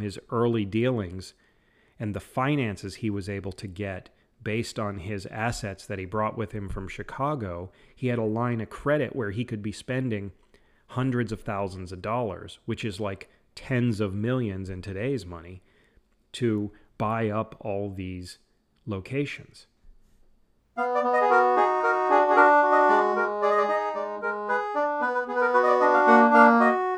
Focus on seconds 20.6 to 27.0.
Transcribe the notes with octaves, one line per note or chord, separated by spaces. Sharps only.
B3 F5
D5
B3
D#5
G#4
F#4 A#4
D#4 G#4
F#4 A#4
D4 G#4
G#4
D4 A#4
F#4
D#5
G#3 D5
G#3 A#4
G#4 D5
D#5
D5
D#4 D#5
G#3 D5
G#3 A#4
G#4 B4
D4 D5
B3 B4
B4
B3 G#4
B4
A#4
F#4 B4
D#5
D5
D4 D#5
F5
A#3 F#5
A#3 F5
F#4 D#5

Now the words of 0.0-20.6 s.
his early dealings and the finances he was able to get based on his assets that he brought with him from Chicago, he had a line of credit where he could be spending hundreds of thousands of dollars, which is like tens of millions in today's money, to buy up all these locations.